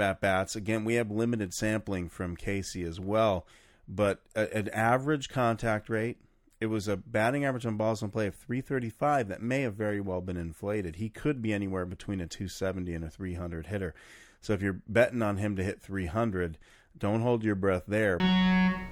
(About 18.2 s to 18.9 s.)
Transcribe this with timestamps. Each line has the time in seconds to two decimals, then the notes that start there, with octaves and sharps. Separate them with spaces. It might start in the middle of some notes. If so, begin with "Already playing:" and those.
Already playing: F#3